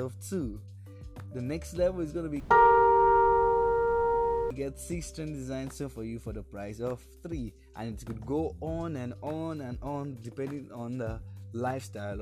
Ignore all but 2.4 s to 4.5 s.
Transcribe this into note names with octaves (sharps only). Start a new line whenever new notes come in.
G4 A#4